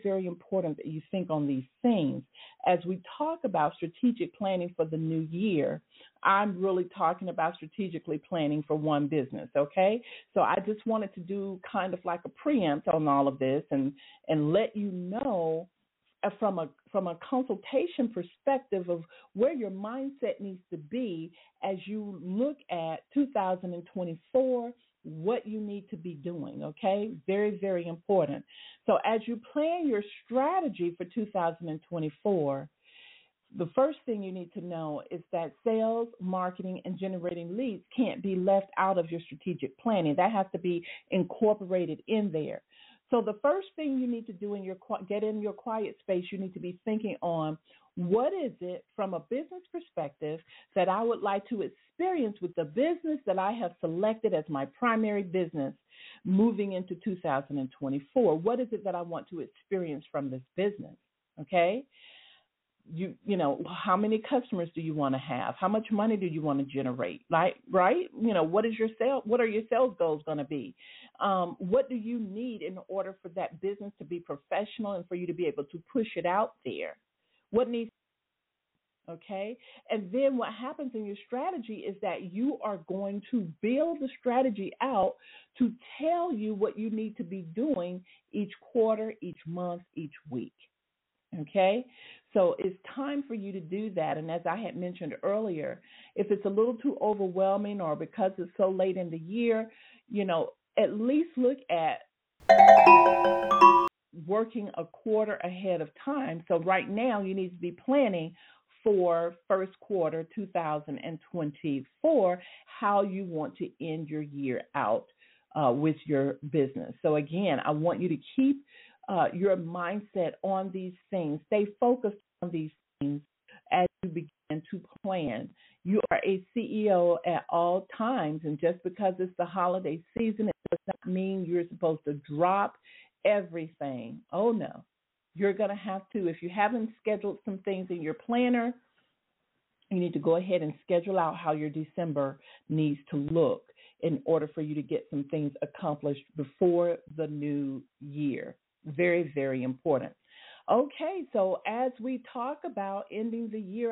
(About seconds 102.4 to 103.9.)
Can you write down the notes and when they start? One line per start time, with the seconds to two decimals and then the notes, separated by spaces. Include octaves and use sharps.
102.49 C#5 E5 F#5
102.58 F5 G5
102.68 C#5 E5 F#5
102.77 G#5 A#5
102.86 F4 A5 B5
103.06 C#5
103.24 C#5
103.43 C#5
103.51 D6
103.61 F4 B5 C#6